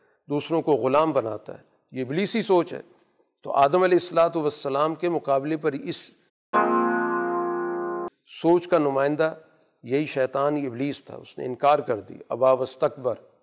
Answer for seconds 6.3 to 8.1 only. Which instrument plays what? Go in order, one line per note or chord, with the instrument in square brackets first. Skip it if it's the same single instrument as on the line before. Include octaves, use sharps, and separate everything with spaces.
[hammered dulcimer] F3 G#3 A#3 C4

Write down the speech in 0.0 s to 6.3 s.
دوسروں کو غلام بناتا ہے۔ یہ بلیسی سوچ ہے۔ تو آدم علیہ السلاۃ والسلام کے مقابلے پر اس